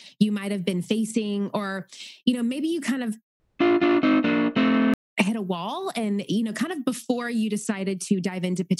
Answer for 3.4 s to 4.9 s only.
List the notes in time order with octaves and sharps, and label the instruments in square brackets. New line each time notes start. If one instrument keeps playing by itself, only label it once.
[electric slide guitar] D4 F4
D4 F4
C4 D#4
A#3 D4
A3 C4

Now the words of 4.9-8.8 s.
hit a wall and, you know, kind of before you decided to dive into Pitch